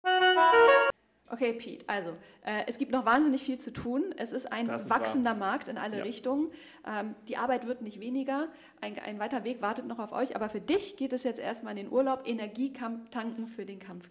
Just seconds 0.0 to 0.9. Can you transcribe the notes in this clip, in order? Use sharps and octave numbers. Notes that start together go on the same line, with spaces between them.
F#4
F#4
E4
A#4
C#5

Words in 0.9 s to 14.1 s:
Okay, Pete, also äh, es gibt noch wahnsinnig viel zu tun. Es ist ein ist wachsender wahr. Markt in alle ja. Richtungen. Ähm, die Arbeit wird nicht weniger. Ein, ein, weiter Weg wartet noch auf euch. Aber für dich geht es jetzt erstmal in den Urlaub, Energie tanken für den Kampf